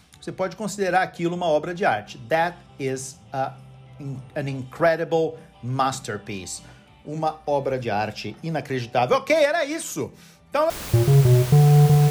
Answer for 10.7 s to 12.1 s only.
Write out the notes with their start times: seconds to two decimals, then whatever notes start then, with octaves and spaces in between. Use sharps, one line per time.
10.93 A#2
11.07 C#3
11.25 B2
11.52 D3
11.89 D3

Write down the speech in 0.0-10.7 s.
Você pode considerar aquilo uma obra de arte. That is a, an incredible masterpiece. Uma obra de arte inacreditável. Ok, era isso. Então